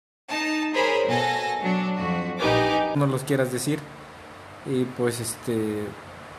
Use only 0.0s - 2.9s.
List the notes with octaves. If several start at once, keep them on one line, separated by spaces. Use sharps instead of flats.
D#4 A5
G#4 A#4 C5 C#5 B5
B2 A4 G#5 A5 A#6
F#3 D4
F2 F#4
A#1 D#4 G4 B4 G#5 D6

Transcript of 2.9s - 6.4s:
nos los quieras decir. Y pues este,